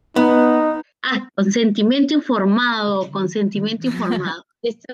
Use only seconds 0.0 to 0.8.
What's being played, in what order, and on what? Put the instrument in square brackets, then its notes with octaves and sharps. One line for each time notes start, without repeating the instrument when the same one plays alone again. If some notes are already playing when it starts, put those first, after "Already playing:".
[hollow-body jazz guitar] B3 [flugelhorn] D#4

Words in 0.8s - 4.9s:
Ah, consentimiento informado, consentimiento informado este